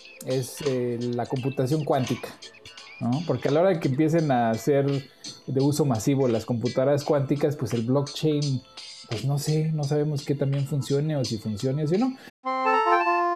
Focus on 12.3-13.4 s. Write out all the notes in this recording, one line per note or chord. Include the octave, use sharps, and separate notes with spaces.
C4 C6
A4 A5
A#5
F4
G5
A5
F4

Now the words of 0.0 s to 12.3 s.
es eh, la computación cuántica. Porque a la hora que empiecen a hacer de uso masivo las computadoras cuánticas, pues el blockchain, pues no sé, no sabemos qué también funcione o si funcione o si no.